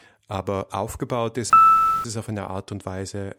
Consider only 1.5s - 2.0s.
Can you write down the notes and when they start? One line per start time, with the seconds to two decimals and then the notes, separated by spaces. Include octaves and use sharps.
1.53 E6